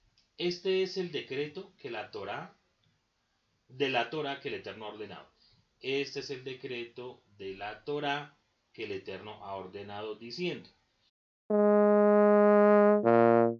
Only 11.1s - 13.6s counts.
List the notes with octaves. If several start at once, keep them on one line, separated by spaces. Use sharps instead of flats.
G#3
A#2